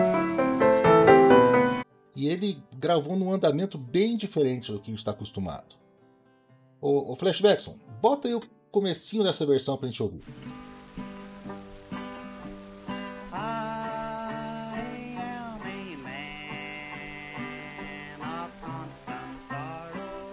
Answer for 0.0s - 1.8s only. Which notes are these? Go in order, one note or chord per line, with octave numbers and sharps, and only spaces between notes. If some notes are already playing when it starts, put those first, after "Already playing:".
Already playing: F#3 E5
E4
C4
A3 C5
E3 A4
A4
C4 G4
B2 B4
B3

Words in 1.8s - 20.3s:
E ele gravou num andamento bem diferente do que a gente está acostumado. O, Flashbackson, bota aí o comecinho dessa versão pra gente ouvir.